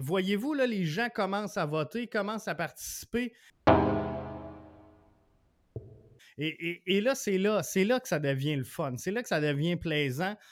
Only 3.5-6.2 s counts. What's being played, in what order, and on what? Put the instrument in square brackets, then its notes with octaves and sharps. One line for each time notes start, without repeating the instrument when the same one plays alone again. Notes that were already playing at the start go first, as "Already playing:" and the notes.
[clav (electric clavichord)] E2 G#2 C3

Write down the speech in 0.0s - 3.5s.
voyez-vous, là, les gens commencent à voter, commencent à participer.